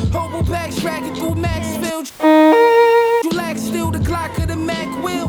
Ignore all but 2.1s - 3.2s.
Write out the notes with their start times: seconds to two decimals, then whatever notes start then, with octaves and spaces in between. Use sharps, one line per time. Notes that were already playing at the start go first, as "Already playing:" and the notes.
2.21 D#4
2.53 A#4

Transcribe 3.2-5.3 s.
You lack still the Glock of the Mac will.